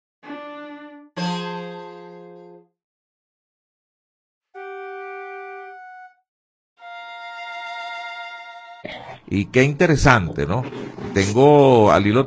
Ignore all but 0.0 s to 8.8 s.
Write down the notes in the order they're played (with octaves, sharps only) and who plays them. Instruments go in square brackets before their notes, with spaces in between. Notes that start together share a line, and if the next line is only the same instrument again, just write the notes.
[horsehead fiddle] D4
[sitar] F3 G#4 C5
[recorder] G4 [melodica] F#5
[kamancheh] F5 A#5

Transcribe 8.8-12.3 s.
Y qué interesante, ¿no? Tengo al hilo